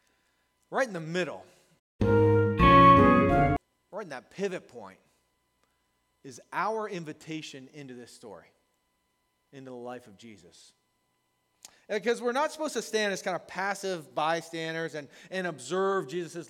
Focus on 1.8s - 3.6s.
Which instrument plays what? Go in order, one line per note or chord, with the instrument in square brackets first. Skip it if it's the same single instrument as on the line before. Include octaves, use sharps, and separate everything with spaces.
[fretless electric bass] G#2 [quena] A#4
[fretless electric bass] B1 [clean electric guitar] F3 C#4 [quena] C#6
[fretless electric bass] G2 B3 [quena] G#4
[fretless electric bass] F1 D3 [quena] F5